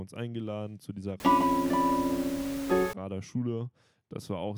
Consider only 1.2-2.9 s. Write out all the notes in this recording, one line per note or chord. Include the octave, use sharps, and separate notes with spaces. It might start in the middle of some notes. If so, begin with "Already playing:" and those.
F2 C#4 D4 B5
B5
D5 B5
F#3 G#4 A4 C#5